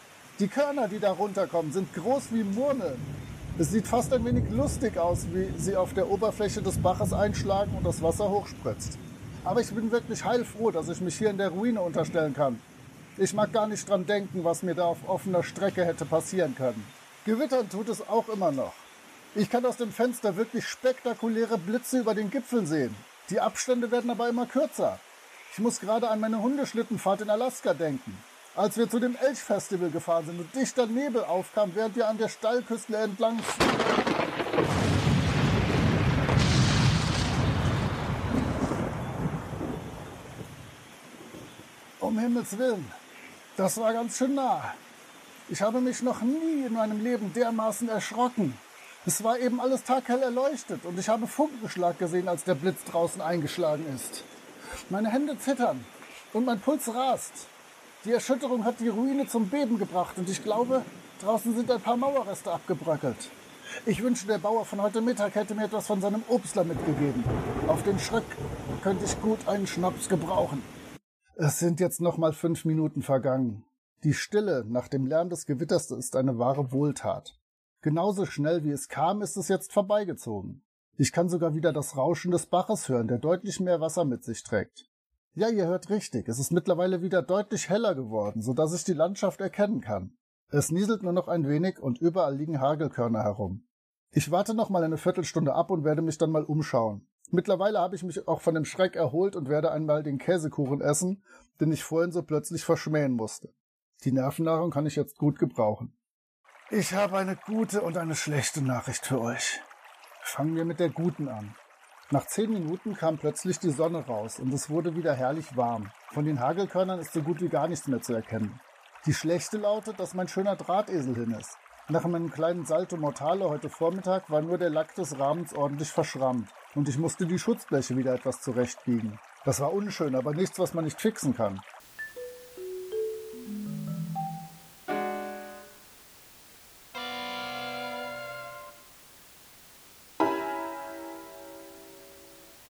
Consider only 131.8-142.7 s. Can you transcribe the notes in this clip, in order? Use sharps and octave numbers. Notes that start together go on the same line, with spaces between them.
A6
B4
F#4
A4
B3
G#3
D#3
E3
G5
G#3 D4 F#4
B3 C5 D5 F5
C#4 E4 G4 A#4 G#5 B5